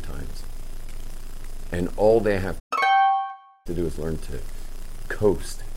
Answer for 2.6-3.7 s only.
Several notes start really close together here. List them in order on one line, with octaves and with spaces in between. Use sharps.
E6 C#6 G5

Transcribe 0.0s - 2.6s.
times. And all they have